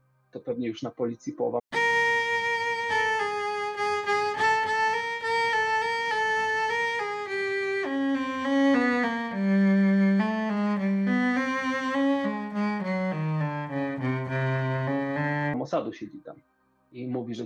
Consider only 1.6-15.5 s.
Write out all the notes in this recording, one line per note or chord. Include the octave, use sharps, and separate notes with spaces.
A#4
A4
G#4
G#4
G#4
A4
A4
A#4
A#4
A4
A#4
A4
A#4
G#4
G4
C#4
C4
C#4
B3
A#3
G3
A3
G#3
G3
B3
C4
C#4
G#3
G#3
F#3
D#3
D3
C#3
C3
C3
C#3
D3